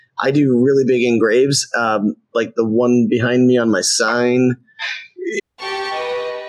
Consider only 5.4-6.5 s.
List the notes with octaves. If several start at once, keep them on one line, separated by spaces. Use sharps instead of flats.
G4 A5 C#6
B4 D#5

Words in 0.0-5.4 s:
I do really big engraves, um, like the one behind me on my sign,